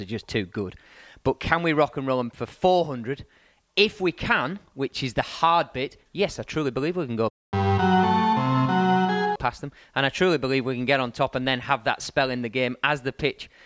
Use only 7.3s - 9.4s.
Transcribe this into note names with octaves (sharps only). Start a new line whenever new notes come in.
G2
F#3
A3
C3
F#3
G#4